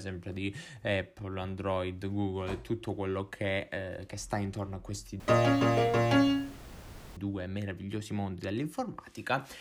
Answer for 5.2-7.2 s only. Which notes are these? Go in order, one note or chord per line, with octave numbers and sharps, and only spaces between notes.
A#2 D#5
C#4
A#2
A#3
A#2
C#4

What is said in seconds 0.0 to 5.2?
sempre di Apple, Android, Google e tutto quello che, eh, che sta intorno a questi